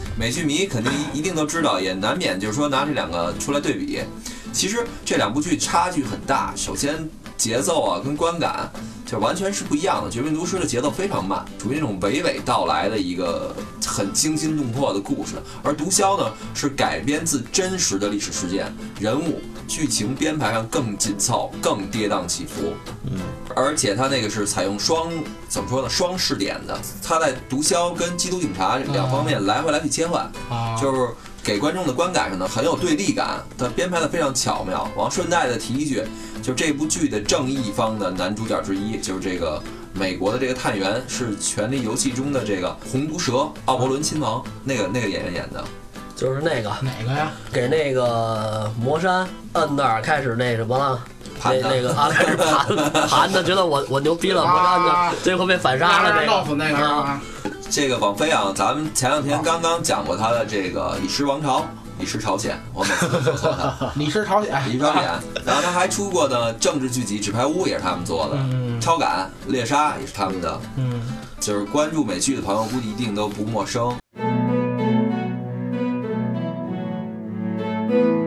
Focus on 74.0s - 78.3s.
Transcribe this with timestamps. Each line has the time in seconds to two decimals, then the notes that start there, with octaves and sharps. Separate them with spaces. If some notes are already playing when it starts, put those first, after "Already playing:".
74.16 B2 F#3 A3 A4
74.47 B3 B4
74.78 B2 F#3 A3 A4
75.09 F#3 F#4
75.41 B2 F#3
75.71 B3 B4
76.02 B2 F#3 A3 A4
76.34 E3 E4
76.65 A2 E3 F#3 F#4
77.26 A2 F#3
77.57 A3 A4
77.89 A2 E3 B3 B4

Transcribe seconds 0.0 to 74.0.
美剧迷肯定一一定都知道，也难免就是说拿这两个出来对比。其实这两部剧差距很大，首先节奏啊跟观感就完全是不一样的。《绝命毒师》的节奏非常慢，属于那种娓娓道来的一个很惊心动魄的故事，而《毒枭》呢是改编自真实的历史事件，人物、剧情编排上更紧凑，更跌宕起伏。嗯，而且它那个是采用双怎么说呢？双试点的，它在毒枭跟缉毒警察两方面来回来去切换，啊，就是给观众的观感上呢很有对立感，它编排的非常巧妙。完顺带的提一句，就这部剧的正义方的男主角之一，就是这个美国的这个探员，是《权力游戏》中的这个红毒蛇奥伯伦亲王，那个那个演员演的。就是那个哪个呀？给那个魔山摁那儿开始那什么了。那那个啊，开始盘盘的，觉得我我牛逼了，魔山啊的，最后被反杀了，让人这个弄死那个是啊吧？这个王菲啊，咱们前两天刚刚讲过他的这个《李氏王朝》《李氏朝鲜》，我每次都说错他。李氏朝鲜，李朝鲜，然后他还出过呢政治剧集《纸牌屋》也是他们做的，嗯超感》《猎杀》也是他们的。嗯，就是关注美剧的朋友，估计一定都不陌生。